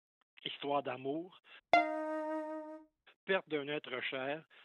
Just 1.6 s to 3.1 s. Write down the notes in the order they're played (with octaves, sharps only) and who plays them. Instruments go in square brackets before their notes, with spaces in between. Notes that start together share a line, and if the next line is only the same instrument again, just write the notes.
[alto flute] D#4 [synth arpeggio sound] F5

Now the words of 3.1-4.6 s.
perte d'un être cher,